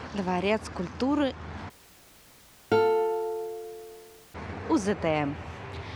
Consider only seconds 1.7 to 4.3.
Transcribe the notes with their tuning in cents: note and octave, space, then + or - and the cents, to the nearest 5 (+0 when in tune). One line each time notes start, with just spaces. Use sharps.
F4 +20 A4 +10 F5 +0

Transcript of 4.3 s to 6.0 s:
УЗТМ,